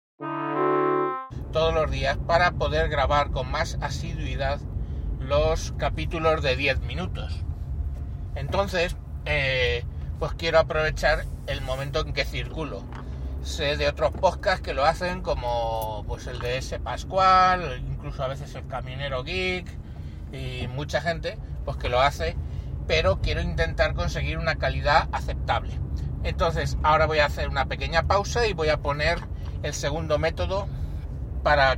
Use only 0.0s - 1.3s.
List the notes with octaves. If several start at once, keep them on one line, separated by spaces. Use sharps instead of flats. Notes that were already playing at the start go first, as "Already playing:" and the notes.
D3 D#4 E4
C4 F#4